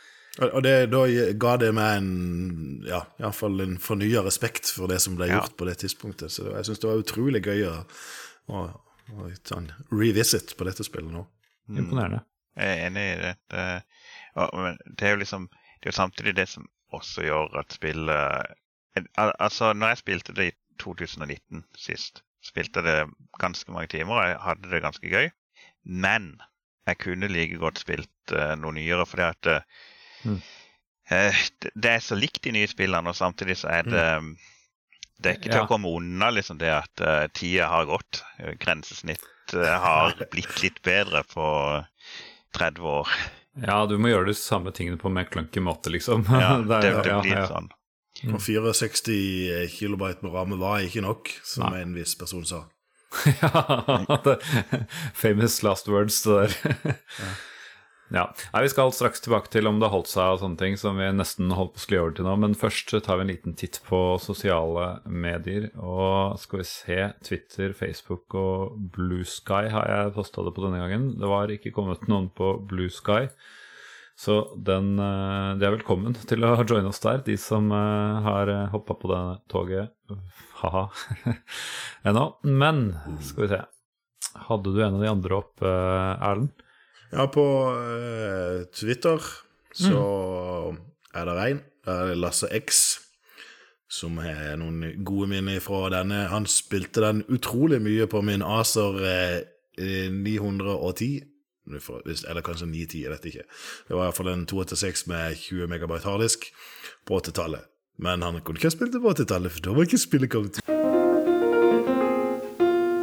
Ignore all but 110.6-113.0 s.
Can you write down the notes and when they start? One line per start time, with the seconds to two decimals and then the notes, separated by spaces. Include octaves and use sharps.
110.68 D#4
110.84 C4
110.93 F4
111.03 F4
111.12 D#4
111.27 F4
111.42 A#4
111.52 A#4
111.62 F4
111.71 A#3
111.87 C4
112.01 G#4
112.60 F4